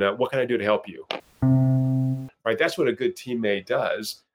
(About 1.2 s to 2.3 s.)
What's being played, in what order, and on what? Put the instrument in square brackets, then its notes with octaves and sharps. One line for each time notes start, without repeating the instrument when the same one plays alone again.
[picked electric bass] C3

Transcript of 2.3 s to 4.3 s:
Right. That's what a good teammate does.